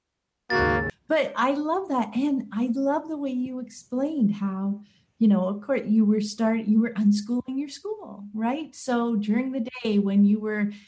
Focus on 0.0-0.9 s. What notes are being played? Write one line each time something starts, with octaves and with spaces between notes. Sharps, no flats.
D#2 G#2 C#3 A#3 F#4 A6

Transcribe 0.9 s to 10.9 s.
But I love that. And I love the way you explained how, you know, of course, you were start you were unschooling your school, right? So during the day when you were